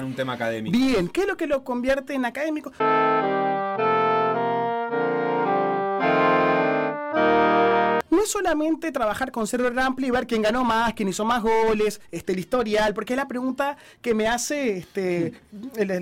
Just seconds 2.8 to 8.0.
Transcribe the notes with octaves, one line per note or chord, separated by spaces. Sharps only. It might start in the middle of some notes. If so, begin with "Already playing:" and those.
Already playing: D#3 A3 C4 A4
G3 G4
C3 F3 A3 A#3 A4
A#3 A#4
D3 F3 A#3 C4 A#4
G3 G4
D#3 F3 A3 C4 F4
D4
A#2 G3 A#3 D#4
D#4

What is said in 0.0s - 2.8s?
un tema académico? Bien, ¿qué es lo que lo convierte en académico?